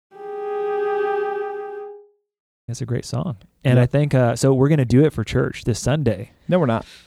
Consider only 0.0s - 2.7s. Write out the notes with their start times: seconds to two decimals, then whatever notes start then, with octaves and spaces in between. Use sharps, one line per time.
0.16 G4 G#4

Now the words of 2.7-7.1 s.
It's a great song. And Yep. I think uh, so. We're going to do it for church this Sunday. No, we're not.